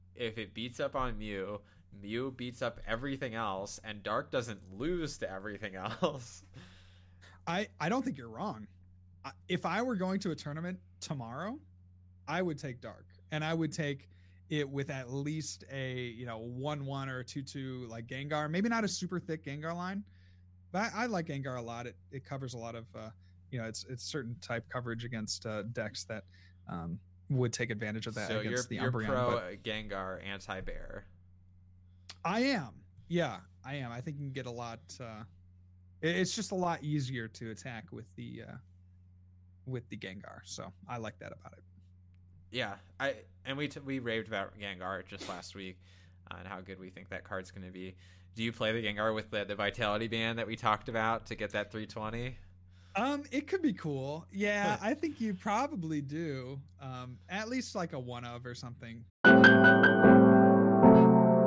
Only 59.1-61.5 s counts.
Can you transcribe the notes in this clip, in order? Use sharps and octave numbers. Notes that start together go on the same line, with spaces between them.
A2 G3 C4 F#6
G6
F#6
G6
A2 G3 C4
C3 F#3 A3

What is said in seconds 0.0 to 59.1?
if it beats up on Mew, Mew beats up everything else, and Dark doesn't lose to everything else. I I don't think you're wrong. If I were going to a tournament tomorrow, I would take Dark, and I would take it with at least a you know one one or a two two like Gengar. Maybe not a super thick Gengar line, but I, I like Gengar a lot. It it covers a lot of uh, you know it's it's certain type coverage against uh, decks that um, would take advantage of that so you're, against the you're pro but Gengar, anti Bear. I am, yeah, I am. I think you can get a lot. Uh, it- it's just a lot easier to attack with the uh, with the Gengar. So I like that about it. Yeah, I and we t- we raved about Gengar just last week uh, and how good we think that card's going to be. Do you play the Gengar with the, the Vitality Band that we talked about to get that 320? Um, it could be cool. Yeah, I think you probably do. Um, at least like a one of or something.